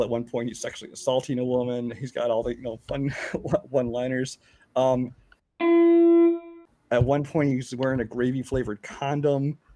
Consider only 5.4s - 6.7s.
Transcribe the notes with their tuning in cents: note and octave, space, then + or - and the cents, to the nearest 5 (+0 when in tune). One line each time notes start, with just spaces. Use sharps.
E4 +45